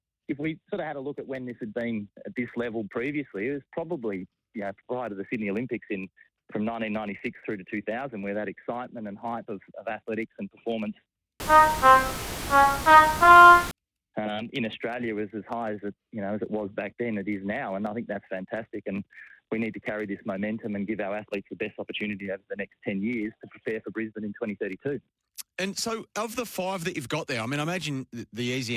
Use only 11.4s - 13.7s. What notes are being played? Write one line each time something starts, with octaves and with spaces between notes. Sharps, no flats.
D#4
C4
C#4
D#4
F4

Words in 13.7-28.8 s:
um, in Australia was as high as it, you know, as it was back then. It is now, and I think that's fantastic. And we need to carry this momentum and give our athletes the best opportunity over the next 10 years to prepare for Brisbane in 2032. And so, of the five that you've got there, I mean, I imagine the easy